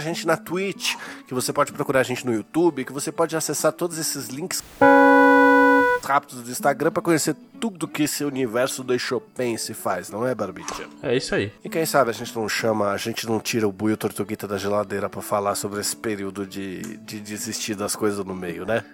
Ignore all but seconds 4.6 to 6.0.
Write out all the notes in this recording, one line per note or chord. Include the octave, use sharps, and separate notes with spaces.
C#4 B4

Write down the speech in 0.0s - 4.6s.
gente na Twitch, que você pode procurar a gente no YouTube, que você pode acessar todos esses links